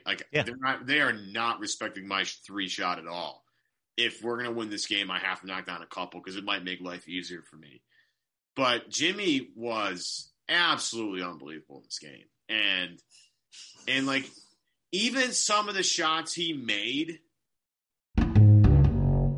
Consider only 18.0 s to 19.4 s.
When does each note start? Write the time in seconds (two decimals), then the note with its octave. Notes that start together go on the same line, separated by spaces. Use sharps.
18.18 D#4 E4
18.35 G#2
18.64 C#2 G2
18.84 F#1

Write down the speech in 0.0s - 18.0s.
Like Yeah. they're not, they are not respecting my three shot at all. If we're gonna win this game, I have to knock down a couple because it might make life easier for me. But Jimmy was absolutely unbelievable in this game, and and like even some of the shots he made